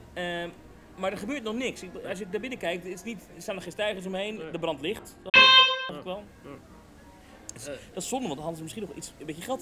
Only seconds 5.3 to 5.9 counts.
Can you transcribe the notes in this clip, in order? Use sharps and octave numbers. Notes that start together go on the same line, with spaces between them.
C5